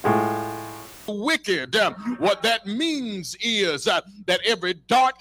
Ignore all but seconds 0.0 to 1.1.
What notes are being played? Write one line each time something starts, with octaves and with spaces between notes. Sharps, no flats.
A2 G#3 F4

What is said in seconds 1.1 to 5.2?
wicked. Uh, what that means is uh, that every dart